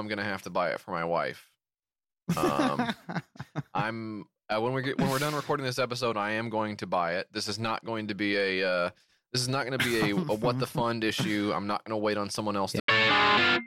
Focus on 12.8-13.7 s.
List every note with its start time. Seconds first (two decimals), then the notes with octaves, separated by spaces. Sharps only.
12.90 A4 C#5
13.09 G#3 D4
13.38 B3 F4